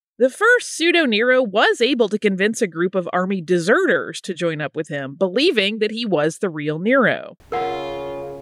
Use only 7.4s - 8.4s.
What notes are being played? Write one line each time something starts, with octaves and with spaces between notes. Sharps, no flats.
C#3 F4 A#4 F#5